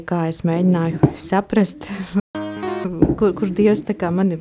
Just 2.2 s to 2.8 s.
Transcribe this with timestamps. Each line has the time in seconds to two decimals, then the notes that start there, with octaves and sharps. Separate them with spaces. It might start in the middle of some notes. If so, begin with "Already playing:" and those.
2.35 G#2 D#4
2.56 G#3
2.63 F#4
2.68 F4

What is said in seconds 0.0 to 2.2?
kā es mēģināju saprast,